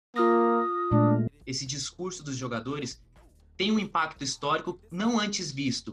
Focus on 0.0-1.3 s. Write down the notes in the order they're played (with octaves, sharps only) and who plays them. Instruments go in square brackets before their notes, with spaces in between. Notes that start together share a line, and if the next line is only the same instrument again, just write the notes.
[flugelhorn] A#3 [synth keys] F4 F6 A#6 [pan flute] D#6
[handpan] A#2 G#3 A3 [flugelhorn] D4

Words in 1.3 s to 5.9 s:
esse discurso dos jogadores, tem um impacto histórico não antes visto?